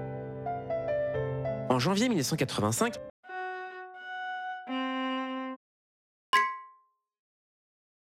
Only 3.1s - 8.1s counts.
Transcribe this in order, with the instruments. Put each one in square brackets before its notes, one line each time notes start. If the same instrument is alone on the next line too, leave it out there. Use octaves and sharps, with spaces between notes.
[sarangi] F#4
F#5
C4
[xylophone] C6 G#6 B6 C#7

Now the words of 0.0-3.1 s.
En janvier 1985,